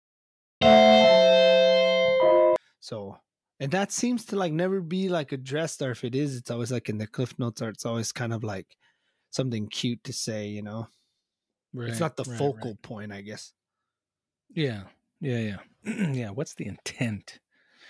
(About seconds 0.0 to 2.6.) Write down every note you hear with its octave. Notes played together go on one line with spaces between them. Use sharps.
A3 C5 E5 F#5
F#3 E5 A5
F4 D#5 B5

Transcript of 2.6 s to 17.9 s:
So and that seems to like never be like addressed, or if it is, it's always like in the cliff notes, or it's always kind of like something cute to say, you know. Right, it's not the right, focal right. point, I guess. Yeah, yeah, yeah, yeah. What's the intent?